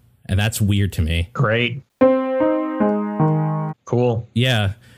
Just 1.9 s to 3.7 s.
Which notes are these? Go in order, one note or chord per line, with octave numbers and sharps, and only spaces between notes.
C4
D#4
G#3
D#3